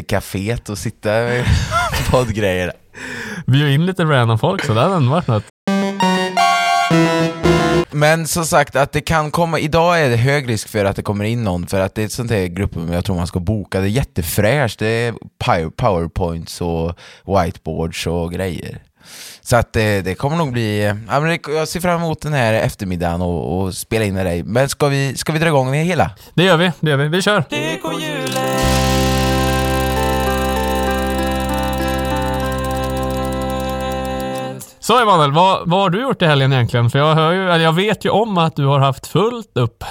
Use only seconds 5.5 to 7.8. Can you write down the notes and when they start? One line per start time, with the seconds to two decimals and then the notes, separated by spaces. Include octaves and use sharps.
5.68 G3
6.00 F#3 A#5
6.37 F5 G5 C#6
6.91 E3 E4
7.43 D2 E3 F4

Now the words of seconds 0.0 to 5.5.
kaféet och sitta med poddgrejer. Bjuda in lite random folk så det hade varit något.